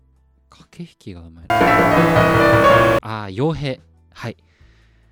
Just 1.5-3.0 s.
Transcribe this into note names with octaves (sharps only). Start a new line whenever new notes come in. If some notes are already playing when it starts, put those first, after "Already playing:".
Already playing: A2 F5
A#1
E5
A#1
D#5
E3
C2 D#5
C2
D5
C2
C#5
A#2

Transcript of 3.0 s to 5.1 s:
ああ、傭兵。はい。